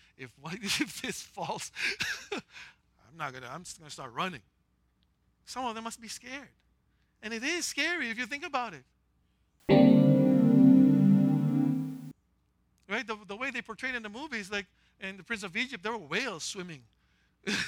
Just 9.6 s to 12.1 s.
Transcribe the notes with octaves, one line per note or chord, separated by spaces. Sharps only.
D3 D#3 G3 A#3 C4 D4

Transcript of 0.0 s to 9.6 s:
If, if this falls, I'm not gonna, I'm just gonna start running. Some of them must be scared. And it is scary if you think about it.